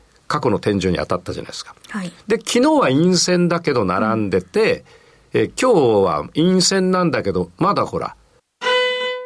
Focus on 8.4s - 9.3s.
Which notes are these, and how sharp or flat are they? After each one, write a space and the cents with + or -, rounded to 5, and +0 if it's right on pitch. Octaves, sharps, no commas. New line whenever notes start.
B4 +25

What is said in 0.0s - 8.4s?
過去の天井に当たったじゃないですか。はい、で、昨日は陰線だけど並んでて、うん、え今日は陰線なんだけど、まだほら、